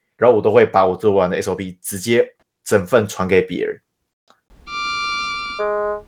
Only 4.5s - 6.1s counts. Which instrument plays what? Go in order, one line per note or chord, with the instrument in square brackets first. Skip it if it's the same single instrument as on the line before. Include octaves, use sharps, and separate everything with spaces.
[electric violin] D6 F6
[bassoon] G#3